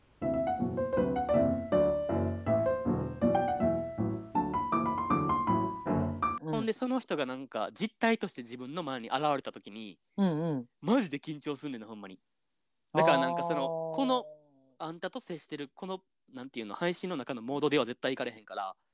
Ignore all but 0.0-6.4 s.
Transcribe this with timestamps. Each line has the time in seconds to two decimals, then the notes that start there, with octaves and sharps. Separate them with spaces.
0.21 D2 C3 E3 E5
0.34 E5
0.47 F#5
0.58 F#1 E2 B2 F#3
0.77 C5
0.93 C5
0.97 D2 C3 F#3 B4
1.16 F#5
1.29 D5
1.34 F#1 E2 C3 E5
1.72 D2 D3 F#3 D5
2.09 F#1 F#2 E3
2.46 A1 A2 E3 E5
2.66 C5
2.85 E1 E2 D3 F#3
3.22 E2 B2 F#3 D5
3.35 G5
3.48 F#5
3.59 E2 B2 F#3 E5
3.98 A1 A2 F#3
4.35 D2 D3 F#3 A5
4.54 B5
4.72 F#1 F#2 E3 D6
4.86 B5
4.98 C6
5.10 E2 D3 F#3 D6
5.29 C6
5.47 A1 A2 F#3 B5
5.86 F#1 F#2 D3 F#3
6.22 D6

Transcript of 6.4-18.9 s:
ほんでその人がなんか実態として自分の前に現れた時にうんうん。マジで緊張すんねんなほんまに。だからなんかそのあー。このあんたと接してるこのなんていうの配信の中のモードでは絶対行かれへんから